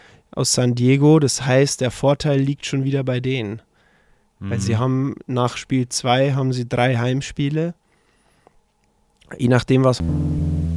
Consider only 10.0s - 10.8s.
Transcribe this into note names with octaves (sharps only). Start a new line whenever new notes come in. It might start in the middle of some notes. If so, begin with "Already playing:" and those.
Already playing: E2
D3
E2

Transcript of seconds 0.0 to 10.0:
aus San Diego. Das heißt, der Vorteil liegt schon wieder bei denen. Weil Mhm. sie haben nach Spiel 2 haben sie drei Heimspiele. Je nachdem, was